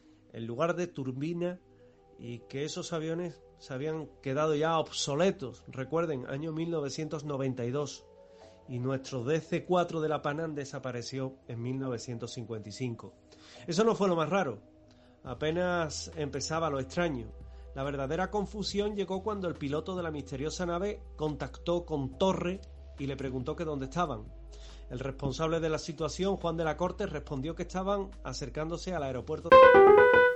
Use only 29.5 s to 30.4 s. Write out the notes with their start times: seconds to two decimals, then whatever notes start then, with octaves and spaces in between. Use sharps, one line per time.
29.52 C5
29.63 B4
29.74 G4
29.87 G#4
29.98 B4
30.13 B4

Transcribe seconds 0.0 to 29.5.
en lugar de turbina y que esos aviones se habían quedado ya obsoletos. Recuerden, año 1992 y nuestro DC-4 de la Panam desapareció en 1955. Eso no fue lo más raro. Apenas empezaba lo extraño. La verdadera confusión llegó cuando el piloto de la misteriosa nave contactó con Torre y le preguntó que dónde estaban. El responsable de la situación, Juan de la Corte, respondió que estaban acercándose al aeropuerto